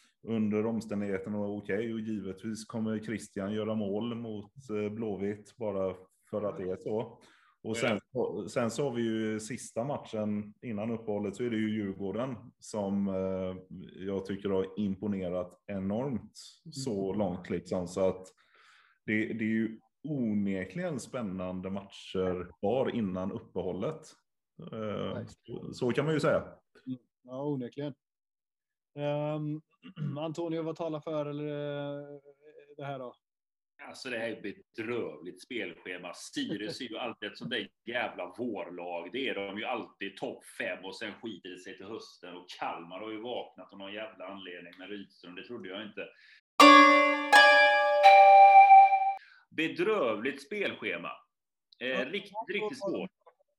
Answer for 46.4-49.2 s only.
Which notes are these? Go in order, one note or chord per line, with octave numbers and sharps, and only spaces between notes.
D4 C#5 D6
D5 G#5
G5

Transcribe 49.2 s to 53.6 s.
Bedrövligt spelschema. Eh, riktigt, riktigt svårt.